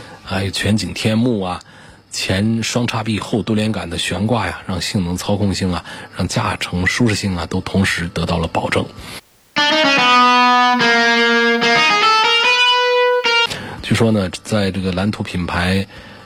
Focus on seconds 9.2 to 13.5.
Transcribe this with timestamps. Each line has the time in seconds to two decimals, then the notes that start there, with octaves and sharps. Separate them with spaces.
9.58 D4
9.71 D#4
9.85 C#4
9.98 B3
10.81 A#3
11.63 A#3
11.75 D#4
11.90 G#4
12.03 A4
12.24 A#4
12.44 B4
13.26 A#4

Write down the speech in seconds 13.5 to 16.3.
据说呢，在这个蓝图品牌